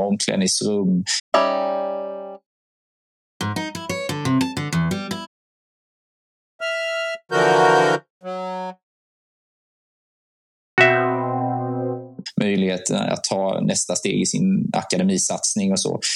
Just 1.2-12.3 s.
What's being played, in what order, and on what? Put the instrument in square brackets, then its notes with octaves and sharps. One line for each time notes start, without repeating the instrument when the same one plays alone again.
[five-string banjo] G3 C#4 D#4 E5
[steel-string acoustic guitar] G#2
D#4
E4
C#5
D3
C3
A5
D3
E2
G3
E4
[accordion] E5 F6
D3 E3 F3 F#4 A#4 G6
F#3
[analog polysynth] B2 C4 [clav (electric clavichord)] F#4 E5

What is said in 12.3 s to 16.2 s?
möjlighet att ta nästa steg i sin akademisatsning och så.